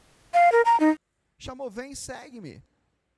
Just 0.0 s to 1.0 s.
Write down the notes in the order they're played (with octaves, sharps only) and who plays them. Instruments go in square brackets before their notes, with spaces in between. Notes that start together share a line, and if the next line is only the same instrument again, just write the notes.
[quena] F5
A#4
A#5
D#4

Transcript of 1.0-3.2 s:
chamou: vem, segue-me.